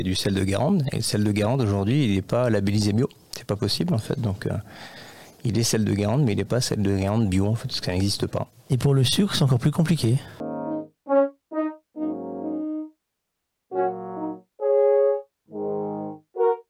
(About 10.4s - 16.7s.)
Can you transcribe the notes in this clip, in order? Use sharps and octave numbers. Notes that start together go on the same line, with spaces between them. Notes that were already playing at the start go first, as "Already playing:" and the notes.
Already playing: G#2 D#3 A#3 C#4
D#4
C#4
D#4
G#2 F#3 A#3 C#4 D#4
D#4
A#2 F#3 A#3 C#4 F#4
D#4
G#4 C#5
G#2 D#3 G#3
F#4 A#4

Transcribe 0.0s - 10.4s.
est du sel de Guérande. Et le sel de Guérande aujourd'hui, il n'est pas labellisé bio. C'est pas possible en fait. Donc euh, il est sel de Guérande, mais il n'est pas sel de Guérande bio en fait, parce que ça n'existe pas. Et pour le sucre, c'est encore plus compliqué.